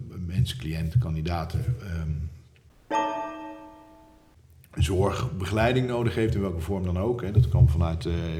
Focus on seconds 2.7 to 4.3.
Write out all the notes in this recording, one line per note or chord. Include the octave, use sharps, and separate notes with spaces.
D#4 C#5 E5 A5 A#5 D6